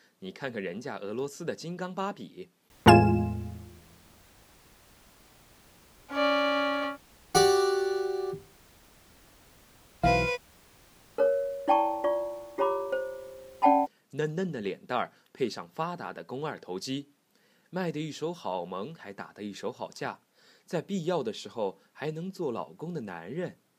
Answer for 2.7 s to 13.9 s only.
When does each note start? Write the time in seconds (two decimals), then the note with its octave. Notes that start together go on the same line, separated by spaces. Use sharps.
2.86 E2 A2 G#3 F4 G#5 E7
6.12 C#4 D5
7.35 F#4 G4 D5
10.03 B1 E3 B4 C5 F5
11.18 A#4 C#5
11.68 E4 D5 G5 A5 A#5 C#6
12.04 F4 D5 C#6
12.58 F4 G4 C#5 A#5 B5 D6
12.92 C5
13.62 C#4 D5 F#5 G5 A5 B5